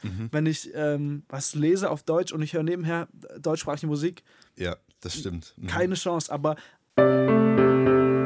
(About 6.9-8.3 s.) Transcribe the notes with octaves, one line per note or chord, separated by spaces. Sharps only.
C3 D5
A3
C3
C3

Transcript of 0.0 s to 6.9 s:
Mhm. Wenn ich ähm, was lese auf Deutsch und ich höre nebenher deutschsprachige Musik. Ja, das stimmt. Mhm. Keine Chance, aber